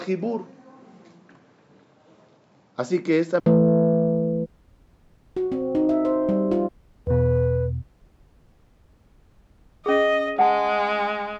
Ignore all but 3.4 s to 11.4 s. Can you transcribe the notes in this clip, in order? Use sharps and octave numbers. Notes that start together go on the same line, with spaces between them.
E3 A3
F#4
C4
D#4
E5
C5
G3
F4
E2 B2 B4
C#4 G#4 D#5
G#3 F#5 A5